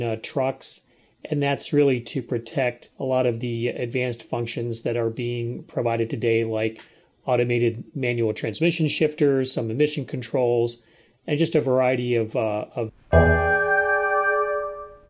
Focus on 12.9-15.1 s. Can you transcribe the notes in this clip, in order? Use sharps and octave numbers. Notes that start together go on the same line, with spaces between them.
E2 G#4 D5 G5 G6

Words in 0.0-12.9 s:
uh, trucks, and that's really to protect a lot of the advanced functions that are being provided today, like automated manual transmission shifters, some emission controls, and just a variety of, uh, of